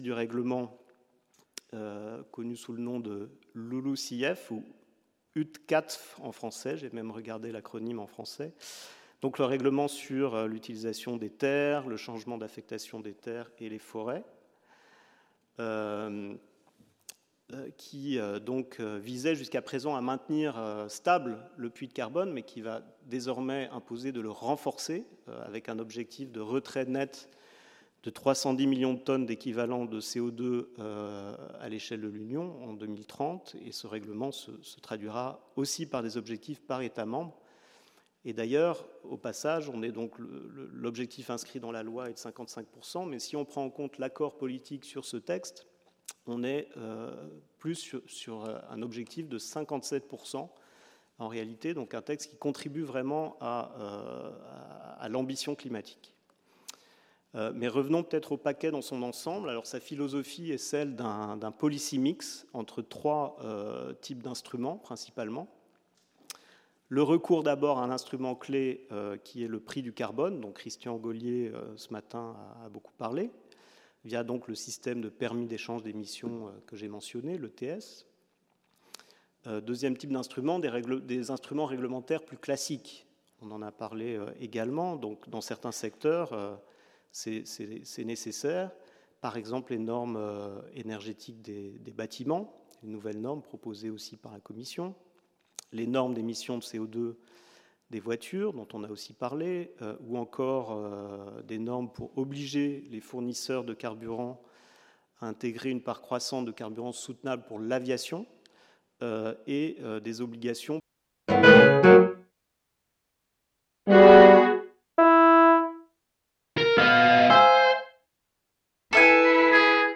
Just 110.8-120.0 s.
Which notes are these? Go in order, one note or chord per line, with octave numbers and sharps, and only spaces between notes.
G2 E3 B3
A2 D#3 G#3 B4
C#3 G#4
G2 F#3 A#3
G3 B3 F#4 G#4
E4
A#4
B3 D#5 F5
C5 E5 G#5
E4 A4 B4 E5 G#5
G#4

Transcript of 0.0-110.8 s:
du règlement euh, connu sous le nom de LULUCF ou UTCATF en français, j'ai même regardé l'acronyme en français, donc le règlement sur euh, l'utilisation des terres, le changement d'affectation des terres et les forêts, euh, euh, qui donc visait jusqu'à présent à maintenir stable le puits de carbone, mais qui va désormais imposer de le renforcer avec un objectif de retrait net de 310 millions de tonnes d'équivalent de CO2 à l'échelle de l'Union en 2030. Et ce règlement se, traduira aussi par des objectifs par État membre et d'ailleurs, au passage, on est donc l'objectif inscrit dans la loi est de 55%, mais si on prend en compte l'accord politique sur ce texte, on est euh, plus sur, euh, un objectif de 57% en réalité, donc un texte qui contribue vraiment à, euh, l'ambition climatique. mais revenons peut-être au paquet dans son ensemble. Alors sa philosophie est celle d'un policy mix entre trois types d'instruments principalement. Le recours d'abord à un instrument clé euh, qui est le prix du carbone, dont Christian Gaulier euh, ce matin a, beaucoup parlé, via donc le système de permis d'échange d'émissions euh, que j'ai mentionné, l'ETS. deuxième type d'instrument, des, instruments réglementaires plus classiques. On en a parlé également. Donc, dans certains secteurs, c'est nécessaire. Par exemple, les normes énergétiques des, des bâtiments, les nouvelles normes proposées aussi par la Commission les normes d'émissions de CO2 des voitures, dont on a aussi parlé, euh, ou encore euh, des normes pour obliger les fournisseurs de carburant à intégrer une part croissante de carburant soutenable pour l'aviation, euh, et des obligations